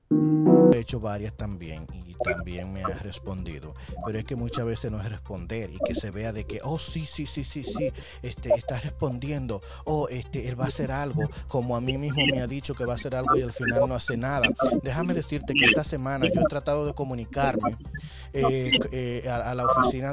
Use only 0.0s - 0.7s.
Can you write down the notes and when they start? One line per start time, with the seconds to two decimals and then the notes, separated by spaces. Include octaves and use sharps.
0.11 D#3
0.46 F#3 B3 E4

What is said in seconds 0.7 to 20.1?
he hecho varias también y también me ha respondido, pero es que muchas veces no es responder y que se vea de que, oh, sí, sí, sí, sí, sí, este, está respondiendo, oh, este, él va a hacer algo, como a mí mismo me ha dicho que va a hacer algo y al final no hace nada. Déjame decirte que esta semana yo he tratado de comunicarme. Eh, eh, a, a, la oficina